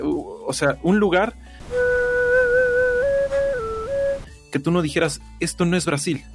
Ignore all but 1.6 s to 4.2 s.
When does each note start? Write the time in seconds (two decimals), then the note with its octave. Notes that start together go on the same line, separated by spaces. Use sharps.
1.71 B4
3.03 C#5
3.30 C#5
3.54 B4
3.59 A4
3.87 C#5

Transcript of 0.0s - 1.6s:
O sea, un lugar